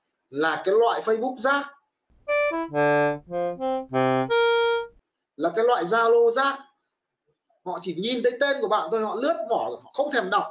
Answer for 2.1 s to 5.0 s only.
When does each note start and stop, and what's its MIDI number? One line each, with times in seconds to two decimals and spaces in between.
2.28 2.50 74
2.51 2.64 64
2.71 3.11 50
3.29 3.50 53
3.58 3.79 60
3.92 4.22 48
4.30 4.80 70